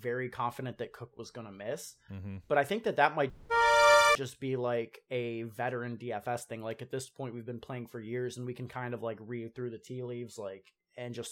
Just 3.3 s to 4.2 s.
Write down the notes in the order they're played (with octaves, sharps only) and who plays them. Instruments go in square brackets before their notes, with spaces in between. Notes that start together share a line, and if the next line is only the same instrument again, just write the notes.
[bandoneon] A#4 [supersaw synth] D5 D6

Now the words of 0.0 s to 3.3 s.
very confident that Cook was going to miss. Mm-hmm. But I think that that might